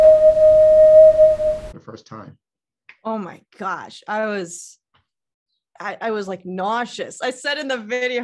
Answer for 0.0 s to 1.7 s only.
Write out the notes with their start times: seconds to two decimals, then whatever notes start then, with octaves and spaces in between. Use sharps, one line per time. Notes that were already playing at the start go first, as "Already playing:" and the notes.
Already playing: D#5
0.35 D#5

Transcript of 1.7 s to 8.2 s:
the first time? Oh my gosh, I was, I, I was like nauseous. I said in the video,